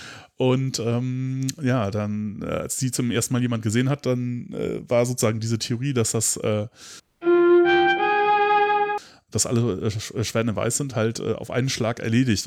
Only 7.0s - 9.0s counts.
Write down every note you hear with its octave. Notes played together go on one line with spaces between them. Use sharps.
F4
G5
G#4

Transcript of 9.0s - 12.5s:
dass alle äh, Sch- Schwäne weiß sind, halt äh, auf einen Schlag erledigt.